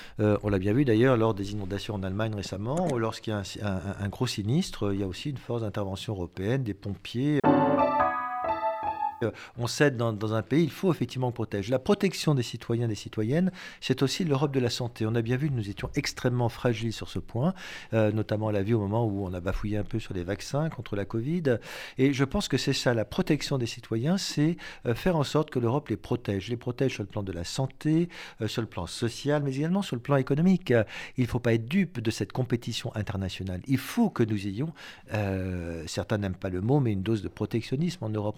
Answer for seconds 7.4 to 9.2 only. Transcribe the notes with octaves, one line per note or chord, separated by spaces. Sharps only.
G#1 D3 C#4 D4 F#4 A5
D5 E5 A5 D6
F#5 B5 D#6 G#6
E5 A5
G#5 A5